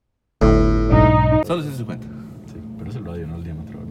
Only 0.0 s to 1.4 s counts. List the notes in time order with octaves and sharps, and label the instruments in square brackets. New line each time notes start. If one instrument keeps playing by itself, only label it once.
[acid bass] G1 [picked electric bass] D2 [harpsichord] A2
[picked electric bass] B1 G#2 D4 [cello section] D#4